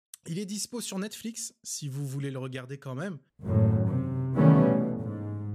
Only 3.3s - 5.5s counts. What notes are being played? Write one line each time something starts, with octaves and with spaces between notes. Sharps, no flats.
G#1 F#2 A2
C3
D#3 E3 G3 A3 B3 C#4
B2
G#2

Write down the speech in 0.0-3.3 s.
Il est dispo sur Netflix, si vous voulez le regarder quand même.